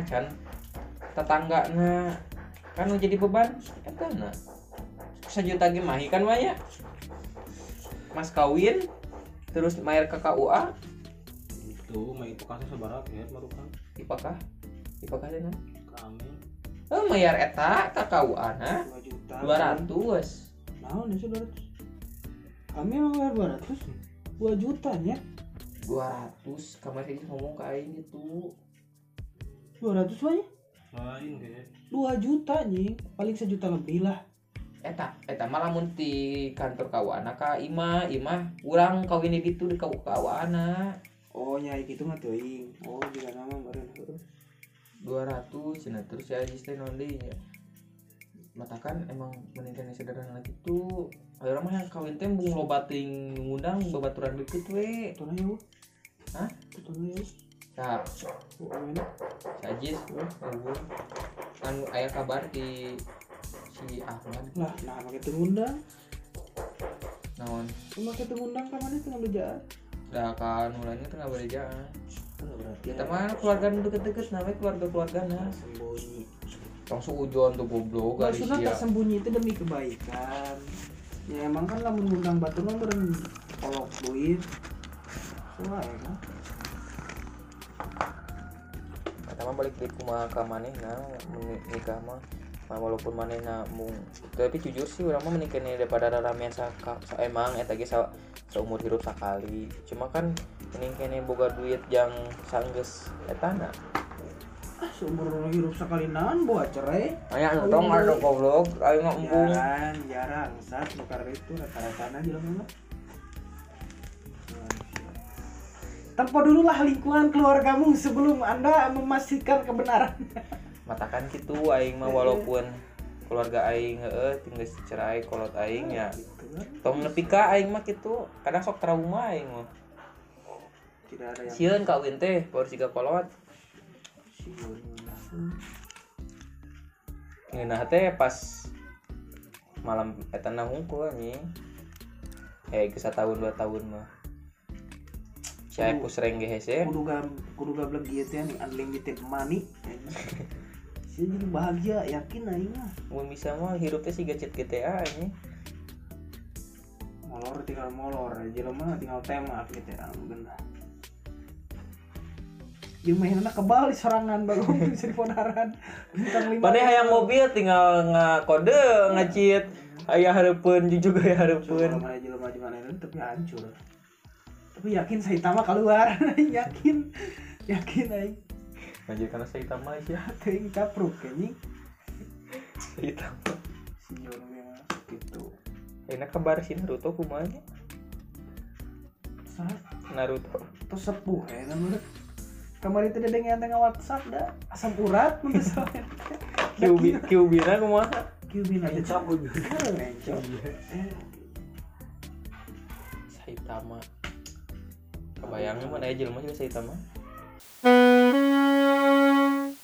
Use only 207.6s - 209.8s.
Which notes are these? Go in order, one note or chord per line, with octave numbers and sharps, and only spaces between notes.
B3
C#4